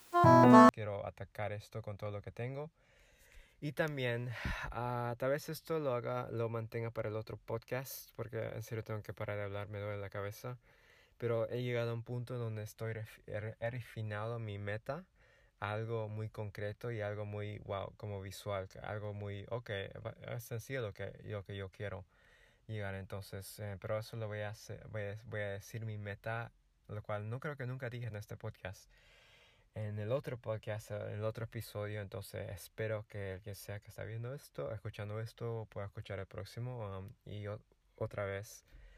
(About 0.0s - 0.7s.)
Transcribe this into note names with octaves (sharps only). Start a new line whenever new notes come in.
F4
B2 E4
B3
A3 A4